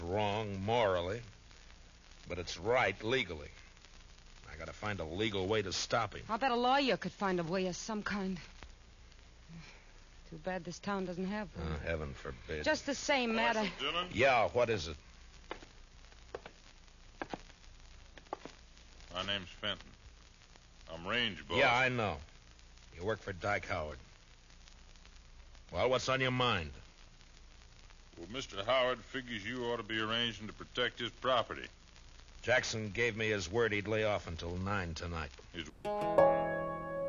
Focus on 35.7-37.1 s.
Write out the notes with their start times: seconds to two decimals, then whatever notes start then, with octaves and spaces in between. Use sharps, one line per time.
35.85 G#3
36.01 E3
36.18 E3 C#5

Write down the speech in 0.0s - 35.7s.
wrong morally, but it's right legally. I gotta find a legal way to stop him. I'll bet a lawyer could find a way of some kind. Too bad this town doesn't have one. Oh, heaven forbid. Just the same, Matt. I... Dillon? Yeah, what is it? My name's Fenton. I'm range boss. Yeah, I know. You work for Dyke Howard. Well, what's on your mind? Well, Mr. Howard figures you ought to be arranging to protect his property. Jackson gave me his word he'd lay off until nine tonight. His